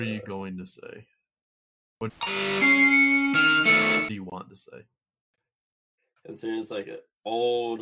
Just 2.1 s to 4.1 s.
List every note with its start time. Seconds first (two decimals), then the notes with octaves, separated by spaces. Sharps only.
2.23 G3 A#5
2.62 C#4 C7
2.92 C#7
3.34 D#3 F6
3.65 D#3 A3 C#7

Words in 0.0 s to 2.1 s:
are you Uh, going to say? What